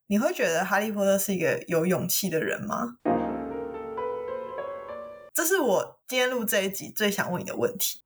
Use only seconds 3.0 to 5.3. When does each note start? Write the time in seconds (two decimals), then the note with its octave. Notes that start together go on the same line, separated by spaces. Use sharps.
3.05 C#2 C#3 F3 A#3 D#4 G4
3.28 A4
3.51 A#4
3.74 A4
3.97 B4
4.28 C5
4.49 C5
4.58 C#5
4.88 D5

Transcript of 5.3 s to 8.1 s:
这是我今天录这一集最想问你的问题。